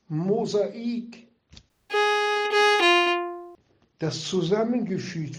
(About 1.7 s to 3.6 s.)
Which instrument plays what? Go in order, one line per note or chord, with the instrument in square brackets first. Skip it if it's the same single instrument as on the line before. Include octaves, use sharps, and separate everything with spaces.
[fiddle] G#4
G#4
F4